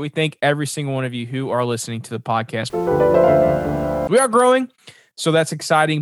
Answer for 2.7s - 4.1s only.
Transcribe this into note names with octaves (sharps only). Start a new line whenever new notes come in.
F3 F4 A4
D2 G4 B4
B4 D5
F3
C5 E5
F5
D2 C5 E5
D2
D2